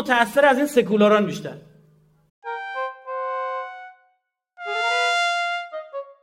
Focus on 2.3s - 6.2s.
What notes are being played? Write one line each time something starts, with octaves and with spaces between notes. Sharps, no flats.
A#4 G5
C5
C5 F#5
F5
G#4
A4
A#4
B4
D#5
C#5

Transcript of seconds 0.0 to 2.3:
متاثر از این سکولاران بیشتر.